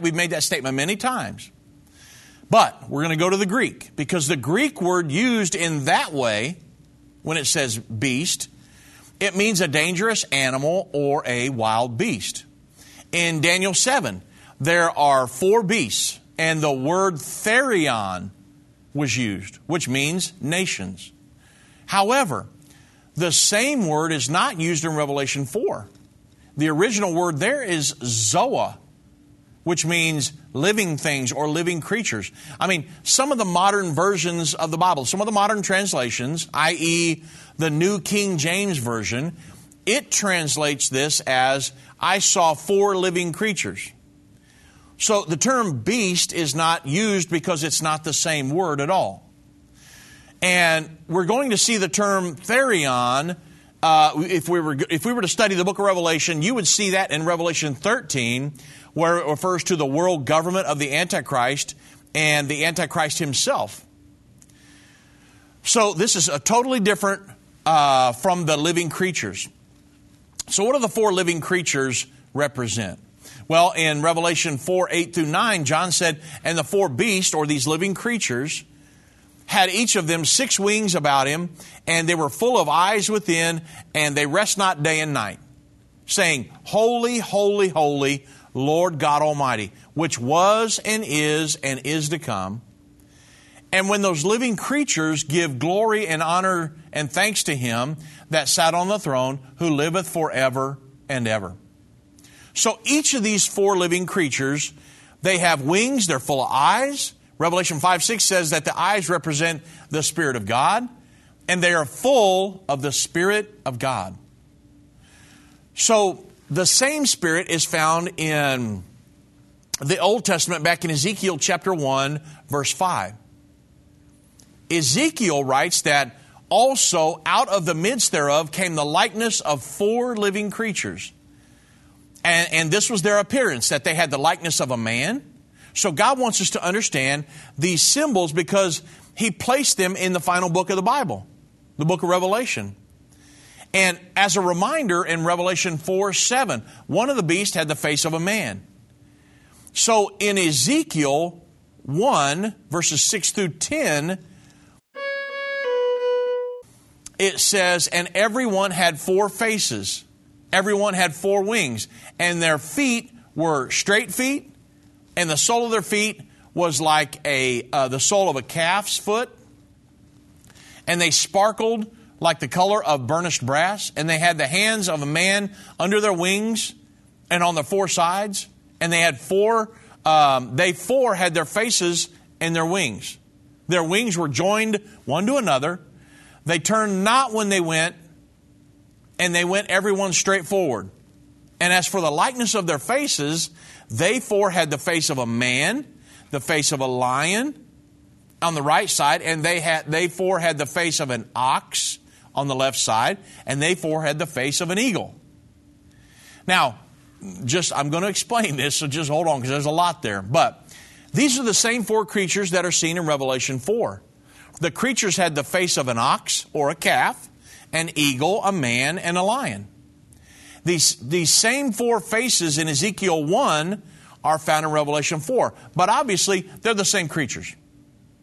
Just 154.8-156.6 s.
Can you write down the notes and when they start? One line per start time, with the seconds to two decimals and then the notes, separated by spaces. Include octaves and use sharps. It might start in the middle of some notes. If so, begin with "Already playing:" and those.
154.96 C#5
155.31 C#5
155.64 B4
155.98 B4